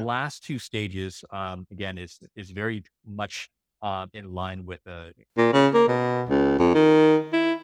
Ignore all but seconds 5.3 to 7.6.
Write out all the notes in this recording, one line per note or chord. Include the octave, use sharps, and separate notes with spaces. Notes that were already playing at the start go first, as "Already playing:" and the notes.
A#2
C#3
A#3
B2
C#2
F2
D#3
E4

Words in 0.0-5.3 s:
last two stages, um, again, is, is very much, uh, in line with the